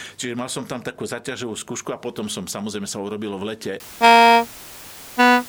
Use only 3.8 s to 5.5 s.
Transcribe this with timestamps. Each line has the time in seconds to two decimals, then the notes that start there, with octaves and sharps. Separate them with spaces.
4.03 A#3
5.19 B3